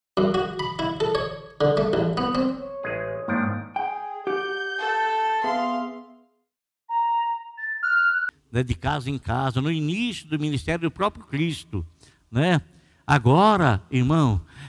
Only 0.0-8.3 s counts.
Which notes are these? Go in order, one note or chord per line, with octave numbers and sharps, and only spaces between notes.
F#2
F#4
B5
E4
A4
C#5
D3
A3
A1
B3
C4
C#5
A1 G#3 G#4
G#2 D#3 F3 A#3 D4 D#6 D7
G#4 G5
G4 F#5 G6
A4
B3 G#4 E5 F5 C6
A#5
A6
F6 F#6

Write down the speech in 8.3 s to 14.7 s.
né, de casa em casa, no início do ministério do próprio Cristo. Né? Agora, irmão,